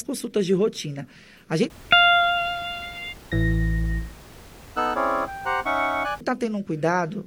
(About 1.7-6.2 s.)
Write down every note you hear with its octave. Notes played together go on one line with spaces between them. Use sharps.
F5
A1 E3 A#6
B3 D#4 A4 E6 F#6
C4 C#4 E4 G#4 C#5 D5
G5
G4 C5 F#5 A#5 F#6
C#4 D#4 E5 F#5 C#6
D5 G#5 F#6